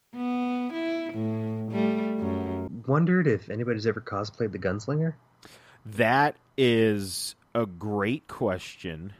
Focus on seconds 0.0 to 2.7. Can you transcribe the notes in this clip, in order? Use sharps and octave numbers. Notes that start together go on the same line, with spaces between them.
B3
E4
A2
G3 A3
F#2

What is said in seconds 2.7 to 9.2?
wondered if anybody's ever cosplayed the gunslinger? That is a great question.